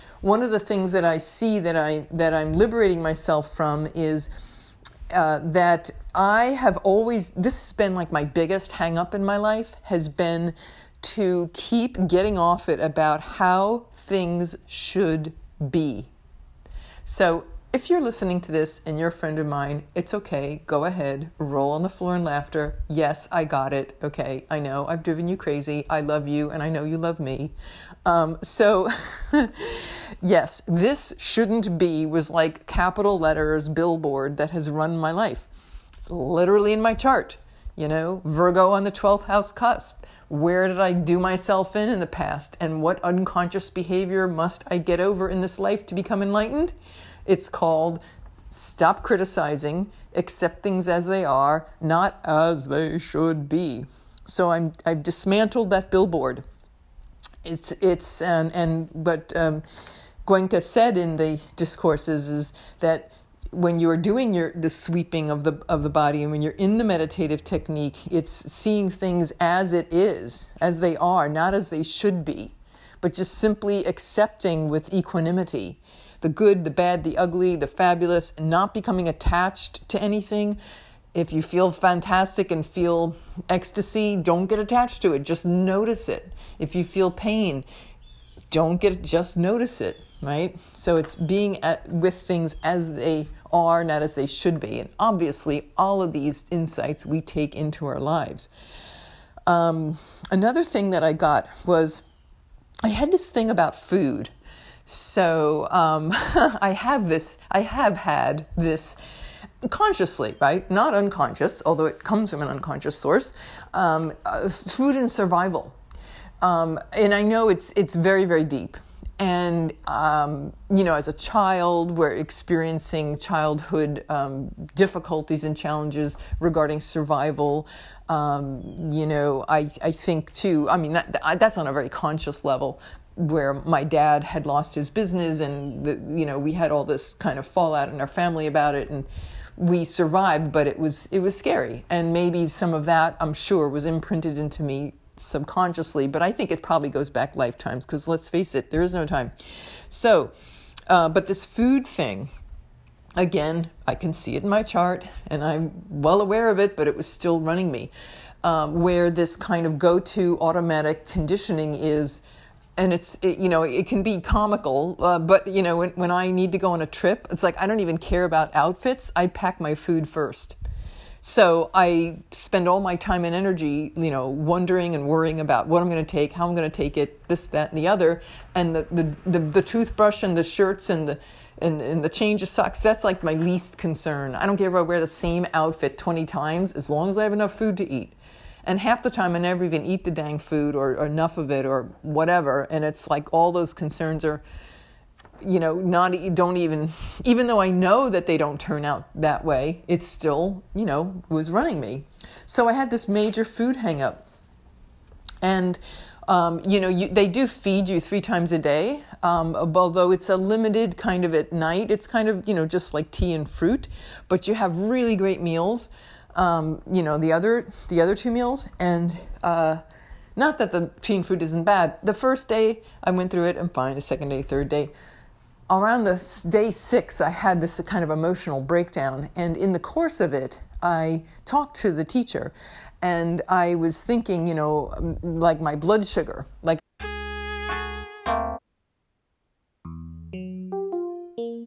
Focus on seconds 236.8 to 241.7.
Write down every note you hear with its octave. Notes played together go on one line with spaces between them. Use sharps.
C#2 G#4
F#4 A4
D2 A3 A#3 C4
E2
F#3
G4
F4
A#3